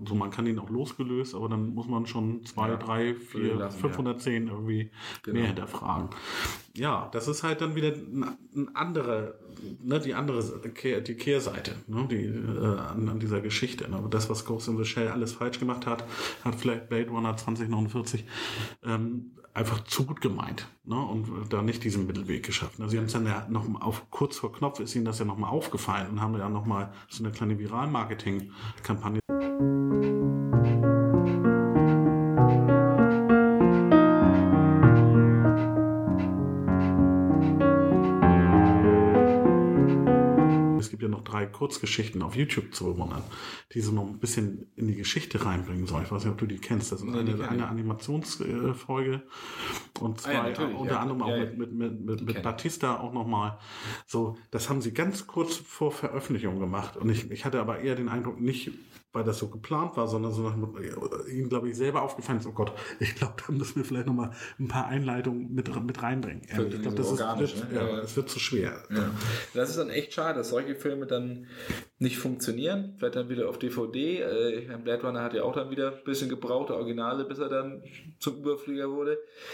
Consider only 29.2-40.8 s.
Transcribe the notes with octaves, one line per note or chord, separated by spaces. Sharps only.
C#4
C#3
G#3
C#3
A#2
C#4
F3
A#3
D#3
D#3
B2
C#4
A#3
A#3
F3
D#4
F#2
D#3
A#2
A#3
D#4
D#4
F#2
C#3
F#2
F#2
D#3
C#4
F#3
F2
G#2
G#3
B3
F3
C#3
B3
D#3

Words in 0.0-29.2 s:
So man kann ihn auch losgelöst, aber dann muss man schon zwei, Ja, drei, vier, lassen, 510 irgendwie Genau. mehr hinterfragen. Ja, das ist halt dann wieder ein, andere, ne, die andere, die Kehrseite, ne, die äh, an, an dieser Geschichte. Ne? Aber das, was Ghost in the Shell alles falsch gemacht hat, hat vielleicht Blade Runner 2049 ähm, einfach zu gut gemeint ne? und da nicht diesen Mittelweg geschafft. Ne? Sie haben es dann ja noch mal auf kurz vor Knopf ist ihnen das ja noch mal aufgefallen und haben ja noch mal so eine kleine Viral-Marketing-Kampagne.